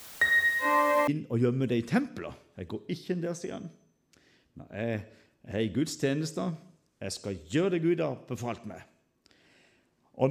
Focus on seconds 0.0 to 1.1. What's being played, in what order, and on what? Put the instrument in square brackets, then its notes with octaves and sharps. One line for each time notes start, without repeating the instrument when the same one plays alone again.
[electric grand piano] A#6
[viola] D4 C5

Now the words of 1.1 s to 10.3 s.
inn og gjemme deg i tempelet. Jeg går ikke inn der, sier han. Nei, i Guds tjeneste. Jeg skal gjøre det Gud har befalt meg. Og